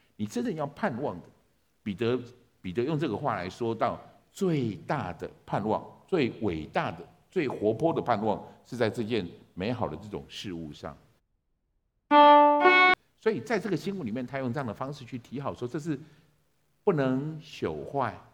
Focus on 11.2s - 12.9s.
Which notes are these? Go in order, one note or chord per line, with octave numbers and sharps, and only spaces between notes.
D4
F#4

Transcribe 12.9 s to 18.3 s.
所以在这个经文里面，他用这样的方式去提好说，这是不能朽坏。